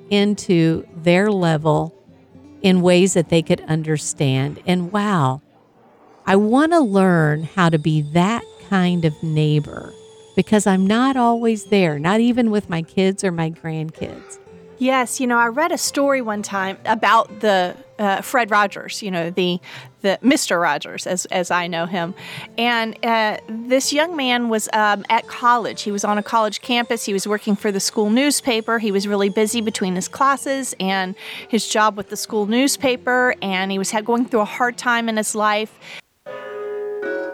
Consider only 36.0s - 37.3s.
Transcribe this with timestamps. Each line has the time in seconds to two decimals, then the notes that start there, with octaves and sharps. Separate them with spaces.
36.26 C3 G#3 B3 C5 D5
37.02 G#2 E4 F#4 G4 C#5 F#6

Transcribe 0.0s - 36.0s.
into their level in ways that they could understand. And wow, I want to learn how to be that kind of neighbor because I'm not always there, not even with my kids or my grandkids. Yes, you know, I read a story one time about the uh, Fred Rogers, you know, the the Mr. Rogers, as, as I know him. And uh, this young man was um, at college. He was on a college campus. He was working for the school newspaper. He was really busy between his classes and his job with the school newspaper. And he was had, going through a hard time in his life.